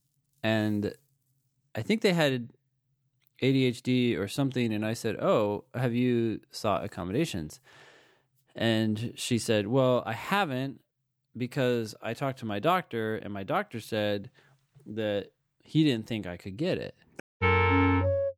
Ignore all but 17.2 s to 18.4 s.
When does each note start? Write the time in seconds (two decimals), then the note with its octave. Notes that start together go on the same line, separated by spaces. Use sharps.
17.41 F#2 A#2 A4 A#4
17.69 C#4
18.02 C#5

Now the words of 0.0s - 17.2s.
and I think they had ADHD or something, and I said, "Oh, have you sought accommodations?" And she said, "Well, I haven't because I talked to my doctor, and my doctor said that he didn't think I could get it."